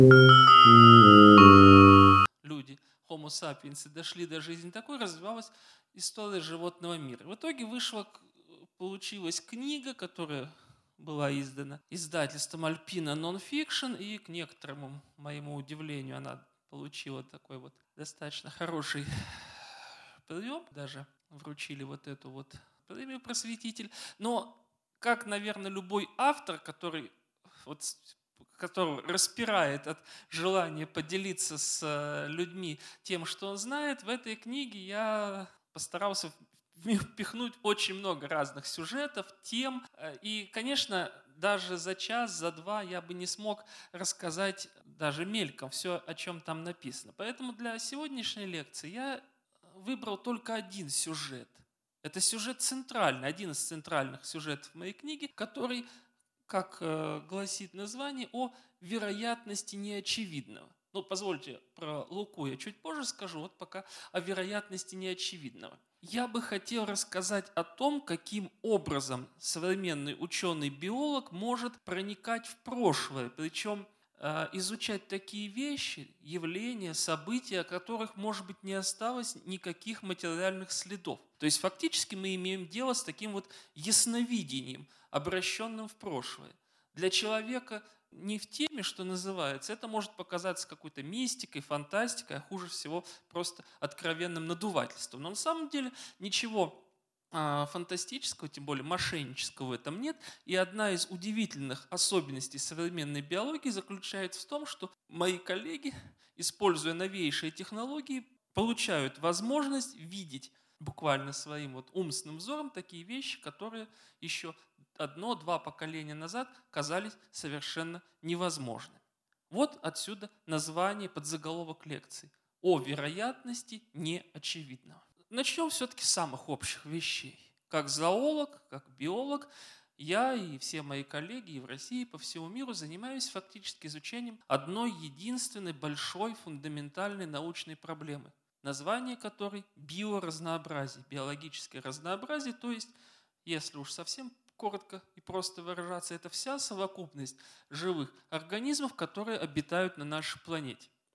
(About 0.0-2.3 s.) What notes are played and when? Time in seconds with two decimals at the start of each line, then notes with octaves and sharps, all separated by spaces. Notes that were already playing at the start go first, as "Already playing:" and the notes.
Already playing: C3
0.11 F6
0.29 E6
0.47 D#6
0.65 A#2
1.01 G#2
1.38 G2 C#6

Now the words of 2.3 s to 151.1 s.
люди, Homo sapiens, дошли до жизни такой, развивалась история животного мира. В итоге вышла, получилась книга, которая была издана издательством Alpina Nonfiction, и к некоторому моему удивлению она получила такой вот достаточно хороший прием, даже вручили вот эту вот премию «Просветитель». Но, как, наверное, любой автор, который вот который распирает от желания поделиться с э, людьми тем, что он знает, в этой книге я постарался впихнуть очень много разных сюжетов, тем. Э, и, конечно, даже за час, за два я бы не смог рассказать даже мельком все, о чем там написано. Поэтому для сегодняшней лекции я выбрал только один сюжет. Это сюжет центральный, один из центральных сюжетов моей книги, который, как э, гласит название, о вероятности неочевидного. Ну, позвольте, про Луку я чуть позже скажу, вот пока о вероятности неочевидного. Я бы хотел рассказать о том, каким образом современный ученый-биолог может проникать в прошлое, причем изучать такие вещи, явления, события, о которых, может быть, не осталось никаких материальных следов. То есть фактически мы имеем дело с таким вот ясновидением, обращенным в прошлое. Для человека не в теме, что называется, это может показаться какой-то мистикой, фантастикой, а хуже всего просто откровенным надувательством. Но на самом деле ничего фантастического, тем более мошеннического в этом нет. И одна из удивительных особенностей современной биологии заключается в том, что мои коллеги, используя новейшие технологии, получают возможность видеть буквально своим вот умственным взором такие вещи, которые еще одно-два поколения назад казались совершенно невозможными. Вот отсюда название подзаголовок лекции о вероятности неочевидного. Начнем все-таки с самых общих вещей. Как зоолог, как биолог, я и все мои коллеги и в России, и по всему миру занимаюсь фактически изучением одной единственной большой фундаментальной научной проблемы, название которой биоразнообразие, биологическое разнообразие, то есть, если уж совсем коротко и просто выражаться, это вся совокупность живых организмов, которые обитают на нашей планете.